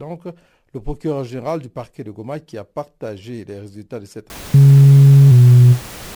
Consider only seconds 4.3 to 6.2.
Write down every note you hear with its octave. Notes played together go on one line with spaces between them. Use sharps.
C#3
B2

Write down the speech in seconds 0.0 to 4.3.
donc, le procureur général du parquet de Goma qui a partagé les résultats de cette